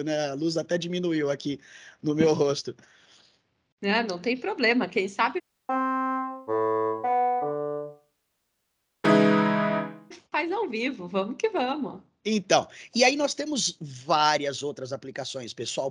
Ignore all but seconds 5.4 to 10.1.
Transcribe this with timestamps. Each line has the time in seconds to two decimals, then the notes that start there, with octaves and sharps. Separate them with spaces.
5.69 C4
6.48 A2
7.04 B3
7.41 D3
9.04 C#3 E3 G#3 D#4 E4 B4